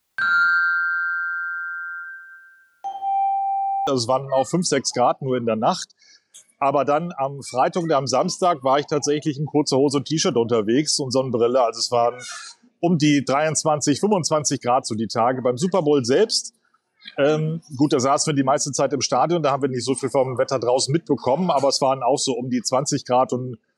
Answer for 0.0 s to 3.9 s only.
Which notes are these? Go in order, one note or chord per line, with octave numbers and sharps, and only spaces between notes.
F6 G6
G5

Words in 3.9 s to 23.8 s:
Also es waren auch 5, 6 Grad nur in der Nacht. Aber dann am Freitag und am Samstag war ich tatsächlich in kurzer Hose und T-Shirt unterwegs und Sonnenbrille. Also es waren um die 23, 25 Grad so die Tage. Beim Super Bowl selbst, ähm, gut, da saßen wir die meiste Zeit im Stadion, da haben wir nicht so viel vom Wetter draußen mitbekommen, aber es waren auch so um die 20 Grad und